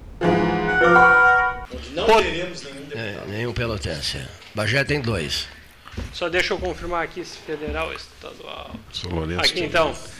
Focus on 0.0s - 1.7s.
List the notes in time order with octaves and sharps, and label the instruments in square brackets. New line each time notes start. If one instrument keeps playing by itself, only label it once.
[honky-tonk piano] G#2 E3 F3
[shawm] F#5
[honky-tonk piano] F3 D6 [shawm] A#4 [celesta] B4
[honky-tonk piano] F#5 B5 C#6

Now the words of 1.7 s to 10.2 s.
Não Pô- teremos nenhum deputado. É, nenhum pelotense. Bagé tem dois. Só deixa eu confirmar aqui se federal ou estadual. Aqui então,